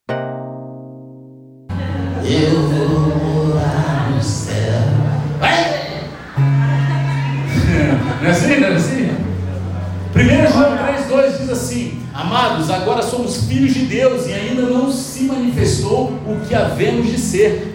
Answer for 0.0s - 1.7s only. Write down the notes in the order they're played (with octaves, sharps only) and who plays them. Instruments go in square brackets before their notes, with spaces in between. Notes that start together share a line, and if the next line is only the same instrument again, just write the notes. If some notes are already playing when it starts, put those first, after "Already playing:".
[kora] C3 A#3 D#4 F#5